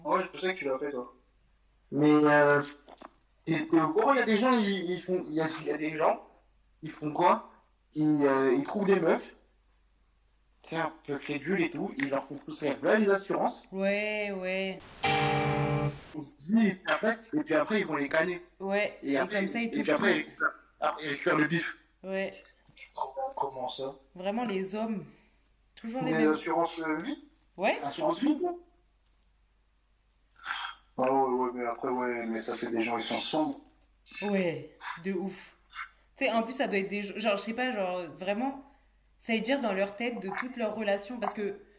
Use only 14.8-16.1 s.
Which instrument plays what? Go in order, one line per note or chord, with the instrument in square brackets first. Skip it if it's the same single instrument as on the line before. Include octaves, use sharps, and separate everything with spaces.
[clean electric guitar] C#2 D3 G#4 A#4 G5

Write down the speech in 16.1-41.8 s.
on se dit, et puis après, et puis après ils vont les canner. ouais. Et, Et, après, comme ça, ils et puis touchent après, ils après, ils récupèrent le bif. Ouais, Comment, ça? Vraiment les hommes. Toujours les mêmes. assurances euh, vie Ouais, Assurance vie, quoi. Ah ouais, ouais, mais après, ouais, mais ça, c'est des gens, ils sont sombres. ouais, de ouf. Tu sais, en plus, ça doit être des. Genre, je sais pas, genre, vraiment, ça veut dire dans leur tête de toutes leurs relations. Parce que